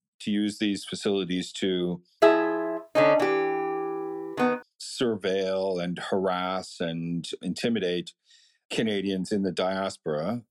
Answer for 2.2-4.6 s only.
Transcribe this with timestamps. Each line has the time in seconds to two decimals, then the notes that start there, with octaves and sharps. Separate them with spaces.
2.22 F3 E4 G#4 E5
2.95 D3 C#4 D#4
3.20 E3 G4
4.37 D#3 B3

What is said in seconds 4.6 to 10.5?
surveil and harass and intimidate Canadians in the diaspora.